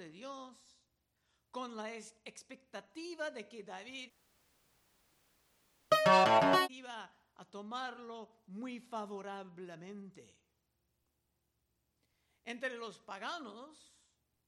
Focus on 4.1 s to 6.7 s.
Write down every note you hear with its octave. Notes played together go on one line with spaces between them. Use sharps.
D#5
F#3
A2
F#2
F#4